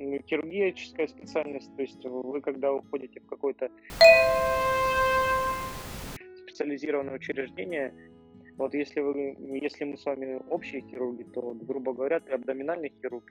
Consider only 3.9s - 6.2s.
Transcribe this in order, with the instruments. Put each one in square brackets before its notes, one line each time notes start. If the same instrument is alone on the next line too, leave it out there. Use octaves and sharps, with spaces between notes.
[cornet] C5 [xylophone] E5 D#7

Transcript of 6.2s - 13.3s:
специализированное учреждение, вот если, вы, если мы с вами общие хирурги, то, грубо говоря, ты абдоминальный хирург